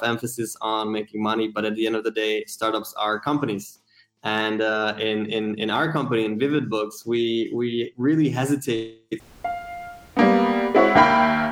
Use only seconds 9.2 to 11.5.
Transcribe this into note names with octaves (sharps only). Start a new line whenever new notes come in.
F5
G3 A#3 B3
G#3 C4 E4 F#4 C#5
D#2 A#3 E5 F5 G5 B5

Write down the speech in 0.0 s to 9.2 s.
emphasis on making money but at the end of the day startups are companies. And uh, in, in in our company in vivid books we we really hesitate